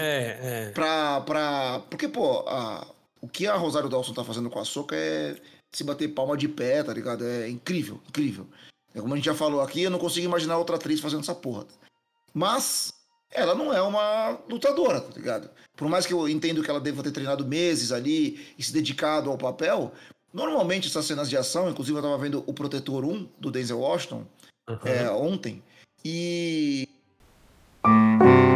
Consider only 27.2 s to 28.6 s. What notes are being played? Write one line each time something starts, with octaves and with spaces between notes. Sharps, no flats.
A2 D6
G2 C3 F#4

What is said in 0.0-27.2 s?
É, é. Pra, pra... Porque, pô, a, o que a Rosário Dawson tá fazendo com a Soca é se bater palma de pé, tá ligado? É incrível, incrível. É como a gente já falou aqui, eu não consigo imaginar outra atriz fazendo essa porra. Mas ela não é uma lutadora, tá ligado? Por mais que eu entendo que ela deva ter treinado meses ali e se dedicado ao papel, normalmente essas cenas de ação, inclusive eu tava vendo o Protetor 1 do Denzel Washington uhum. é, ontem, e